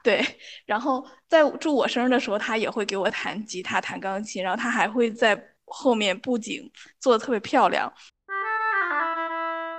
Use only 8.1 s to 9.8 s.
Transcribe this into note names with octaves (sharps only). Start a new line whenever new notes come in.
G4
A4
A4
G4
F4
D4
E4
E4
E4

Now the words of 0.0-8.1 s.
对，然后在祝我生日的时候，他也会给我弹吉他、弹钢琴，然后他还会在后面布景做的特别漂亮，